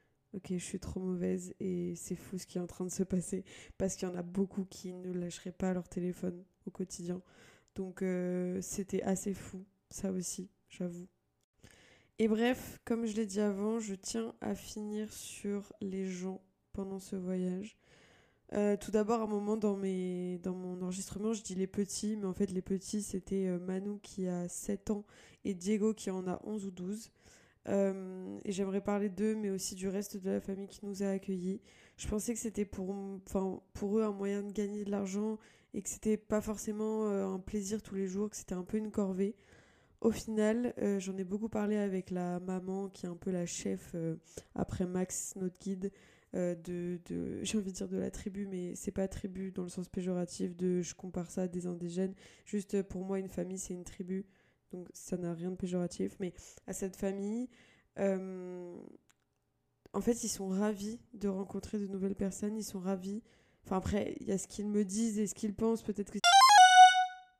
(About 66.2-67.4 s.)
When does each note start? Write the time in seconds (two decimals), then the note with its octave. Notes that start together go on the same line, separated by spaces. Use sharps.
66.24 F5
66.32 G5
66.41 C6
66.49 G#5
66.58 F#5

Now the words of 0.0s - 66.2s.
Ok, je suis trop mauvaise et c'est fou ce qui est en train de se passer parce qu'il y en a beaucoup qui ne lâcheraient pas leur téléphone au quotidien. Donc euh, c'était assez fou, ça aussi, j'avoue. Et bref, comme je l'ai dit avant, je tiens à finir sur les gens pendant ce voyage. Euh, tout d'abord, un moment dans, mon enregistrement, je dis les petits, mais en fait, les petits, c'était euh, Manu qui a 7 ans et Diego qui en a 11 ou 12. Euh, et j'aimerais parler d'eux, mais aussi du reste de la famille qui nous a accueillis. Je pensais que c'était pour eux un moyen de gagner de l'argent et que c'était pas forcément euh, un plaisir tous les jours, que c'était un peu une corvée. Au final, euh, j'en ai beaucoup parlé avec la maman qui est un peu la chef après Max, notre guide. de, de j'ai envie de dire de la tribu mais c'est pas tribu dans le sens péjoratif de je compare ça à des indigènes juste pour moi une famille c'est une tribu donc ça n'a rien de péjoratif, mais à cette famille, euh, en fait, ils sont ravis de rencontrer de nouvelles personnes, ils sont ravis. Enfin, après, il y a ce qu'ils me disent et ce qu'ils pensent, peut-être que